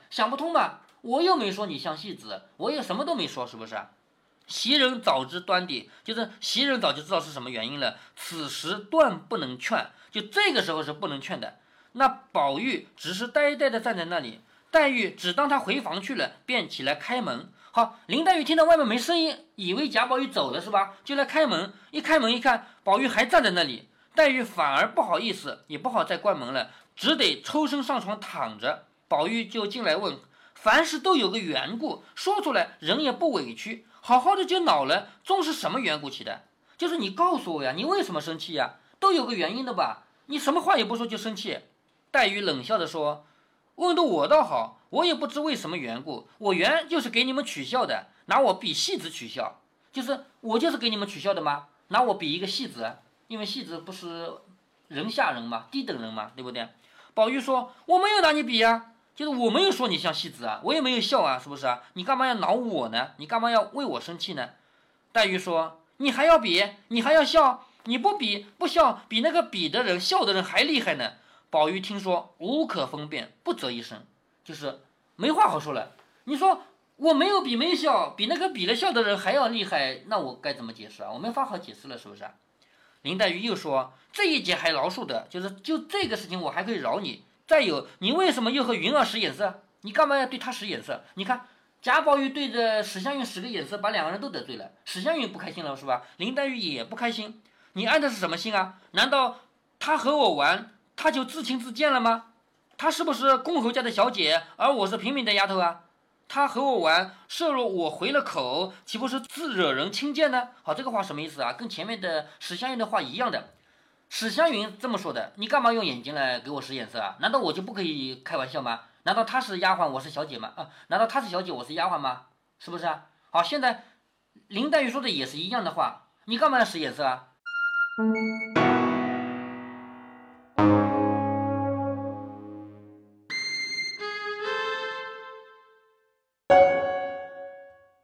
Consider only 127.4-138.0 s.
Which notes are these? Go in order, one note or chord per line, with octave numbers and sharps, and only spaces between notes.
F6
A3
C#7
G#1 B2 E3 B4 F#5 C#6
G#2 C#4
C7
G#4
A4 C5
C#5 F#5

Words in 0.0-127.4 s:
想不通嘛？我又没说你像戏子，我也什么都没说，是不是？袭人早知端地，就是袭人早就知道是什么原因了。此时断不能劝，就这个时候是不能劝的。那宝玉只是呆呆的站在那里，黛玉只当他回房去了，便起来开门。好，林黛玉听到外面没声音，以为贾宝玉走了是吧？就来开门，一开门一看，宝玉还站在那里，黛玉反而不好意思，也不好再关门了，只得抽身上床躺着。宝玉就进来问：凡事都有个缘故，说出来人也不委屈，好好的就恼了，终是什么缘故起的？就是你告诉我呀，你为什么生气呀？都有个原因的吧？你什么话也不说就生气？黛玉冷笑着说：问的我倒好。我也不知为什么缘故，我原就是给你们取笑的，拿我比戏子取笑，就是我就是给你们取笑的吗？拿我比一个戏子，因为戏子不是人下人嘛，低等人嘛，对不对？宝玉说我没有拿你比呀，就是我没有说你像戏子啊，我也没有笑啊，是不是啊？你干嘛要恼我呢？你干嘛要为我生气呢？黛玉说你还要比，你还要笑，你不比不笑，比那个比的人笑的人还厉害呢。宝玉听说无可分辨，不择一声。就是没话好说了。你说我没有比没笑，比那个比了笑的人还要厉害，那我该怎么解释啊？我没法好解释了，是不是？林黛玉又说：“这一节还饶恕的，就是就这个事情我还可以饶你。再有，你为什么又和云儿使眼色？你干嘛要对他使眼色？你看贾宝玉对着史湘云使个眼色，把两个人都得罪了。史湘云不开心了，是吧？林黛玉也不开心。你安的是什么心啊？难道他和我玩，他就自轻自贱了吗？”她是不是公侯家的小姐，而我是平民的丫头啊？她和我玩，设若我回了口，岂不是自惹人轻贱呢？好，这个话什么意思啊？跟前面的史湘云的话一样的。史湘云这么说的，你干嘛用眼睛来给我使眼色啊？难道我就不可以开玩笑吗？难道她是丫鬟，我是小姐吗？啊？难道她是小姐，我是丫鬟吗？是不是啊？好，现在林黛玉说的也是一样的话，你干嘛要使眼色啊？